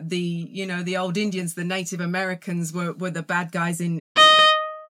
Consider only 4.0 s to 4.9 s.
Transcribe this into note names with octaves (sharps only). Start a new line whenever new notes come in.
D#5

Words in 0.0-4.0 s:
The, you know, the old Indians, the Native Americans were, were the bad guys in,